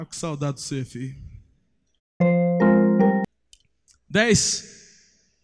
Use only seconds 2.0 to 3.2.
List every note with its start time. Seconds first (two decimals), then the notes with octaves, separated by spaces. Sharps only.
2.20 F3 C5
2.60 G#3 C4 F4 A#4
2.99 G3 A#4